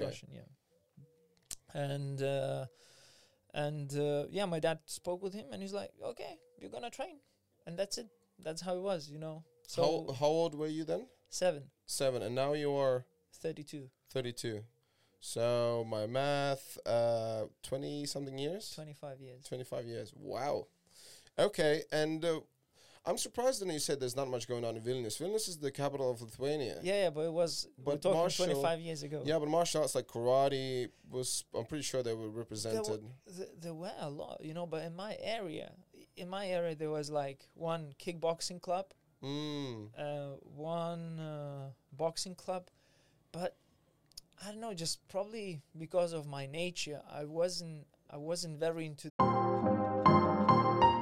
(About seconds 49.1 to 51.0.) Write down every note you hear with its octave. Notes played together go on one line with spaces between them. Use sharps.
A#2 G3 C4 C6
G#2 G3 C4
G2 F3 G#3 C4 C6
A#2 G3 C4 C6
A#5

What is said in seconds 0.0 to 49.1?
Russian, yeah. And uh, and uh, yeah, my dad spoke with him, and he's like, "Okay, you're gonna train," and that's it. That's how it was, you know. So how, how old were you then? Seven, Seven. And now you are 32, 32. So my math, uh, 20 something years? 25 years. 25 years. Wow. Okay. And uh, I'm surprised that you said there's not much going on in Vilnius. Vilnius is the capital of Lithuania. Yeah, yeah, but it was we're But talking martial- 25 years ago. Yeah, but martial arts like karate was, I'm pretty sure they were there, represented. were, there were a lot, you know. But in my area, in my area, there was like one kickboxing club, Mm. uh, one uh, boxing club, but I don't know, just probably because of my nature, I wasn't I wasn't very into